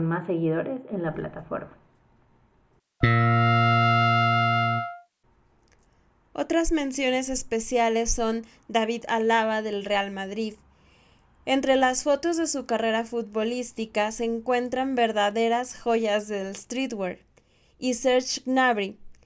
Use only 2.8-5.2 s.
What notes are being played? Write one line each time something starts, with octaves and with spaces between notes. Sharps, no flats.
A#2 F5 E6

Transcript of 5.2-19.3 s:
Otras menciones especiales son David Alaba del Real Madrid. Entre las fotos de su carrera futbolística se encuentran verdaderas joyas del streetwear. Y Serge Gnabry,